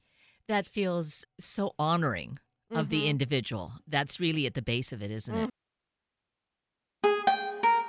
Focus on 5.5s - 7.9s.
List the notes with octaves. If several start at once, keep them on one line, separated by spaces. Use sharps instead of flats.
G#4
G5
A#4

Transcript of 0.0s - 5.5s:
That feels so honoring of mm-hmm. the individual. That's really at the base of it, isn't it?